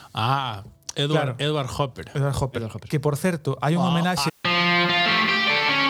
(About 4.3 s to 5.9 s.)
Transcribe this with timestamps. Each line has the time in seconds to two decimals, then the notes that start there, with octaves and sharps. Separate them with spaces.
4.45 F3
4.89 F4
5.06 A3 G4
5.29 G4
5.47 A4 D5
5.68 C#4 C#5